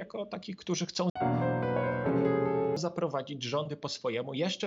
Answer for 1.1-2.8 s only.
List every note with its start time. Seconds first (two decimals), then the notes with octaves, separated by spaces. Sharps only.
1.15 F#5
1.20 E2 B2 F#3 A#3 D4 F5
1.41 C5
1.63 B4
1.76 C#5
1.83 C5
2.04 C3 F3 G#3 C#4 A4
2.25 G#4
2.45 A4